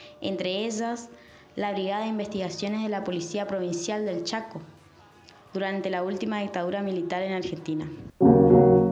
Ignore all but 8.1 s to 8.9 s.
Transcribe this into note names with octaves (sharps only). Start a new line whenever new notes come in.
D#2 C#3 F#3
D#2 C#3 F#3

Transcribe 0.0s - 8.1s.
entre ellas la Brigada de Investigaciones de la Policía Provincial del Chaco, durante la última dictadura militar en Argentina.